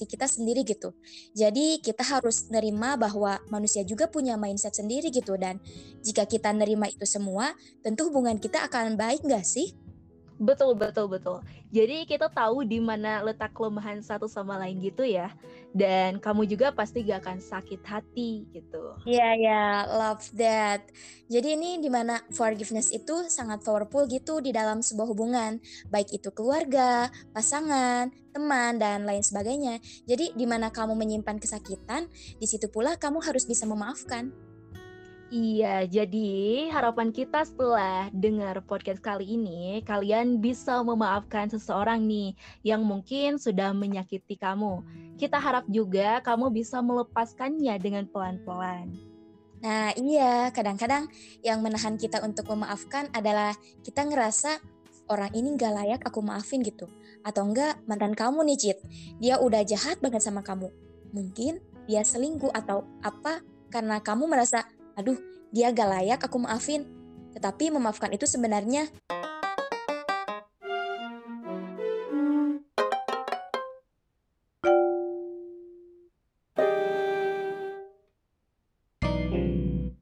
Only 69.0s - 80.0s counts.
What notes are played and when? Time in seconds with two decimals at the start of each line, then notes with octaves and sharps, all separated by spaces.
69.10 F3
69.23 D#4
69.43 G4
69.58 C#5
69.72 A#4
69.88 D4
70.09 G4
70.28 G#3
70.63 G4 F5
71.01 A#3
71.43 F#3 E4
71.77 A4 B4
72.09 C#4 D4
72.78 G#3 C5 D#5
72.92 G5
73.08 C4 A#4
73.28 C#5 F#5
73.54 C5
74.64 F4 D5 F#5 G5
76.58 G4 G#4 D5 D#5
79.02 B1 E3 D#4 D5 C7
79.32 C#3 F3 G3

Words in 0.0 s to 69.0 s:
kita sendiri gitu. Jadi kita harus nerima bahwa manusia juga punya mindset sendiri gitu. Dan jika kita nerima itu semua, tentu hubungan kita akan baik nggak sih? Betul, betul, betul. Jadi kita tahu di mana letak kelemahan satu sama lain gitu ya. Dan kamu juga pasti gak akan sakit hati gitu. Iya, yeah, ya, yeah, love that. Jadi ini di mana forgiveness itu sangat powerful gitu di dalam sebuah hubungan. Baik itu keluarga, pasangan, teman, dan lain sebagainya. Jadi di mana kamu menyimpan kesakitan, di situ pula kamu harus bisa memaafkan. Iya, jadi harapan kita setelah dengar podcast kali ini, kalian bisa memaafkan seseorang nih yang mungkin sudah menyakiti kamu. Kita harap juga kamu bisa melepaskannya dengan pelan-pelan. Nah, iya, kadang-kadang yang menahan kita untuk memaafkan adalah kita ngerasa orang ini gak layak aku maafin gitu. Atau enggak mantan kamu nih, Cit. Dia udah jahat banget sama kamu. Mungkin dia selingkuh atau apa karena kamu merasa aduh dia gak layak aku maafin. Tetapi memaafkan itu sebenarnya